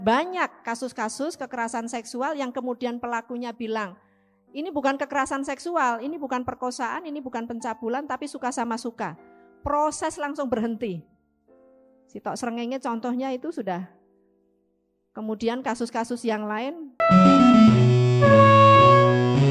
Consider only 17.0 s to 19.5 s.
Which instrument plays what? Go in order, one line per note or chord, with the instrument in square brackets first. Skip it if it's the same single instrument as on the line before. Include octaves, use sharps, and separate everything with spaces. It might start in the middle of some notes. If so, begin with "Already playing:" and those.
Already playing: [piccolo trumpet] E5
[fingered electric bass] F#3
C#4
B3
A3
B2
[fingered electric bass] A2 [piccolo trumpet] C#5
[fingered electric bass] B2
C#3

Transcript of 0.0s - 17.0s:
banyak kasus-kasus kekerasan seksual yang kemudian pelakunya bilang, ini bukan kekerasan seksual, ini bukan perkosaan, ini bukan pencabulan, tapi suka sama suka. Proses langsung berhenti. Si tok serengenge contohnya itu sudah Kemudian kasus-kasus yang lain